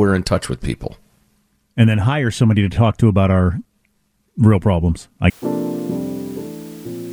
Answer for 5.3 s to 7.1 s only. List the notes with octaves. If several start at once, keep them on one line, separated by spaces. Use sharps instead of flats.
C3 F3 A#3 D4 A4
F2 C3 G3 D4 G4
E3 A3 D4
A#2 F3 C4 F4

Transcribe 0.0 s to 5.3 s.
we're in touch with people. And then hire somebody to talk to about our real problems. I